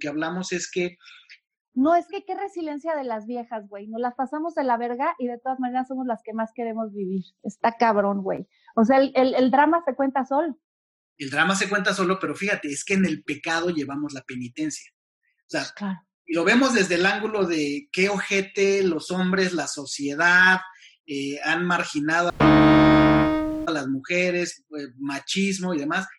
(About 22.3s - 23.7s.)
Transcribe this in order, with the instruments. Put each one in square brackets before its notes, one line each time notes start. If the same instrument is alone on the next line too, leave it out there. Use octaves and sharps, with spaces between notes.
[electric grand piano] D2 [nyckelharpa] D#4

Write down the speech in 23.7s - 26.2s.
a las mujeres, eh, machismo y demás.